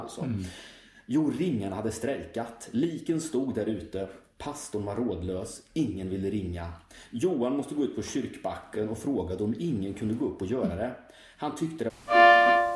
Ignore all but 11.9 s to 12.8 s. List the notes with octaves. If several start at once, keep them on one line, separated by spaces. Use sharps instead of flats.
F4 D5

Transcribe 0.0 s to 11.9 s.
alltså. Mm. Jo, ringarna hade strejkat. Liken stod där ute. Pastorn var rådlös. Ingen ville ringa. Johan måste gå ut på kyrkbacken och frågade om ingen kunde gå upp och göra det. Han tyckte det